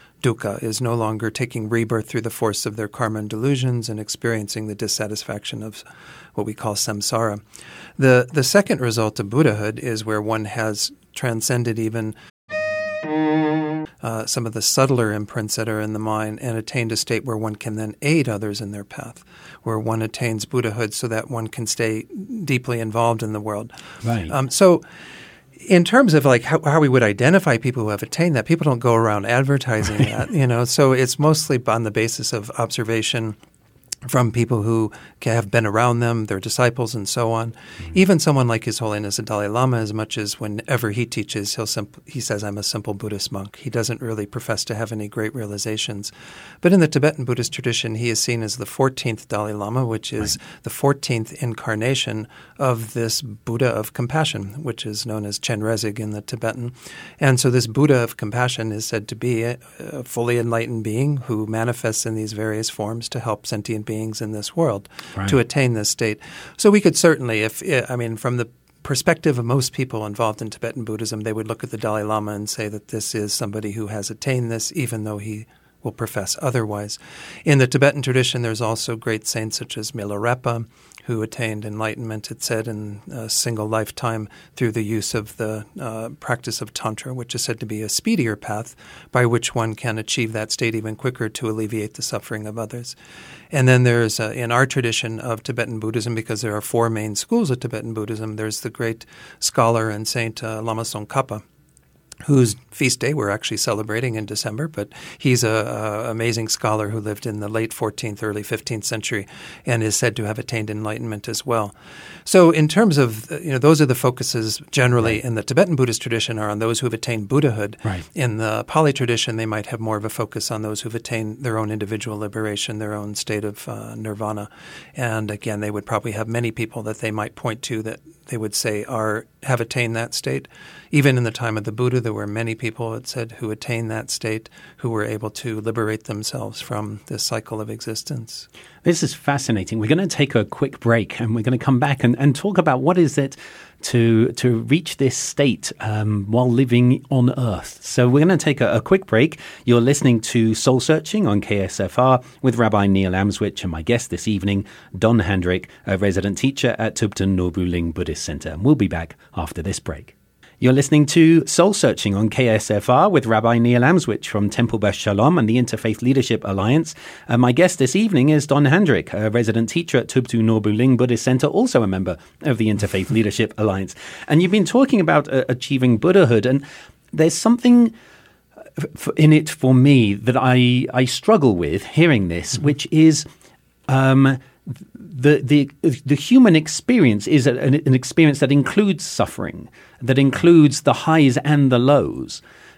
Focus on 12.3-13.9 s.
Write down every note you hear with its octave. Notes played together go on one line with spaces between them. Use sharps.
D#5
D#3